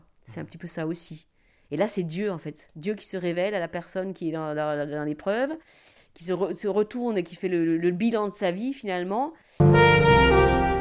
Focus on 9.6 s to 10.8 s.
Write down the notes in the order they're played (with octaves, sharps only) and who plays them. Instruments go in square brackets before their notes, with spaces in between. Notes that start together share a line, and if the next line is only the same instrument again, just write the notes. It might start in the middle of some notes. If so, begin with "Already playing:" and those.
Already playing: [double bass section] G2 D3 F3
[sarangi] A#4
[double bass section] C2 C3 F3 [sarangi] A#4
[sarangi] G4